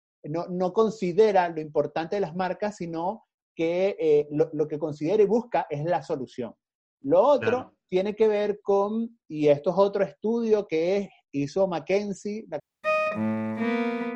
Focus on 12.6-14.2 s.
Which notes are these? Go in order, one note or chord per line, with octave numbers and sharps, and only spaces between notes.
D#5
A2
A#3 B3